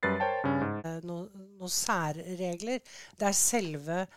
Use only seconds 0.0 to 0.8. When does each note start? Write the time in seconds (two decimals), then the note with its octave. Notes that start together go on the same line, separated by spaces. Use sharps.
0.03 F#2 G3 B4 A6 C7
0.20 A#4 C5 C#5 G5 A5
0.44 G2 C#3 C#4
0.62 G#2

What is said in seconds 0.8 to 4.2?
noen noe særregler. Det er selve